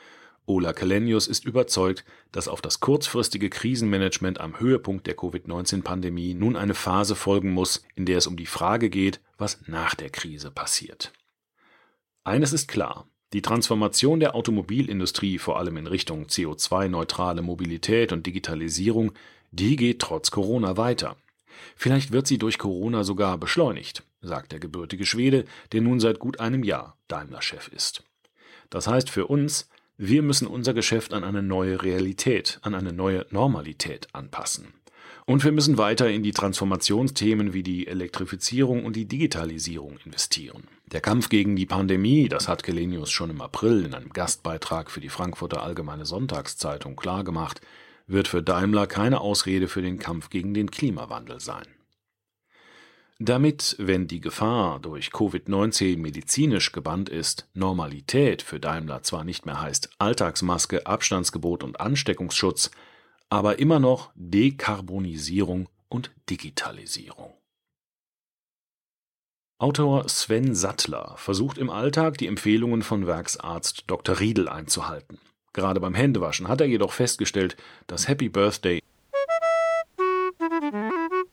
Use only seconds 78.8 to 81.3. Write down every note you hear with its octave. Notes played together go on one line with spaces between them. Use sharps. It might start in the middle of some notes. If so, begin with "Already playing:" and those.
C#5
E5
E5
F#4
E4
E4
D4
G#3
A3
F#4
E4
F#4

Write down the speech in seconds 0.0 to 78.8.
Ola Kalenius ist überzeugt, dass auf das kurzfristige Krisenmanagement am Höhepunkt der Covid-19-Pandemie nun eine Phase folgen muss, in der es um die Frage geht, was nach der Krise passiert. Eines ist klar, die Transformation der Automobilindustrie, vor allem in Richtung CO2-neutrale Mobilität und Digitalisierung, die geht trotz Corona weiter. Vielleicht wird sie durch Corona sogar beschleunigt sagt der gebürtige Schwede, der nun seit gut einem Jahr Daimler-Chef ist. Das heißt für uns, wir müssen unser Geschäft an eine neue Realität, an eine neue Normalität anpassen. Und wir müssen weiter in die Transformationsthemen wie die Elektrifizierung und die Digitalisierung investieren. Der Kampf gegen die Pandemie, das hat Kelenius schon im April in einem Gastbeitrag für die Frankfurter Allgemeine Sonntagszeitung klargemacht, wird für Daimler keine Ausrede für den Kampf gegen den Klimawandel sein. Damit, wenn die Gefahr durch Covid-19 medizinisch gebannt ist, Normalität für Daimler zwar nicht mehr heißt Alltagsmaske, Abstandsgebot und Ansteckungsschutz, aber immer noch Dekarbonisierung und Digitalisierung. Autor Sven Sattler versucht im Alltag die Empfehlungen von Werksarzt Dr. Riedel einzuhalten. Gerade beim Händewaschen hat er jedoch festgestellt, dass Happy Birthday